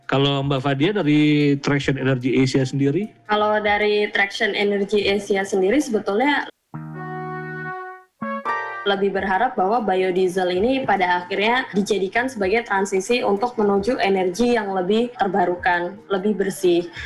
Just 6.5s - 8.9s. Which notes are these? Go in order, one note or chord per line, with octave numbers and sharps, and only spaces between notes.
D#2 D#3
F#4
A3 C#5
A#2 G4 A4 C5 A5 A#5 D6